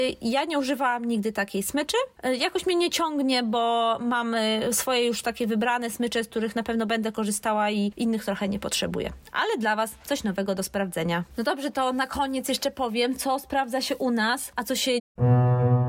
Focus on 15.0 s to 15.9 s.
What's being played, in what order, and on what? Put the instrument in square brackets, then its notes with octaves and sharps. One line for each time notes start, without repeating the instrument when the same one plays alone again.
[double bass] B2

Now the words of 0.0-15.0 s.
ja nie używałam nigdy takiej smyczy. Jakoś mnie nie ciągnie, bo mam swoje już takie wybrane smycze, z których na pewno będę korzystała i innych trochę nie potrzebuję. Ale dla Was coś nowego do sprawdzenia. No dobrze, to na koniec jeszcze powiem, co sprawdza się u nas, a co się